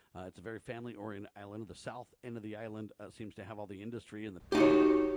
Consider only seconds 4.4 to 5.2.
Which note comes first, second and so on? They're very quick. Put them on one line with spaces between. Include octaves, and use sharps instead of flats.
G4 D#4 F#4 C#5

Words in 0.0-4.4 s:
Uh, it's a very family oriented island. The south end of the island uh, seems to have all the industry and the